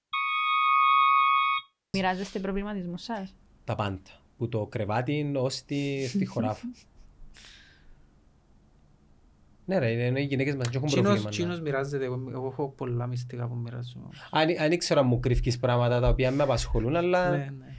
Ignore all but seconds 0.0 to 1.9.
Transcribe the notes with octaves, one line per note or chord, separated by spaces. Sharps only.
C#6 D#6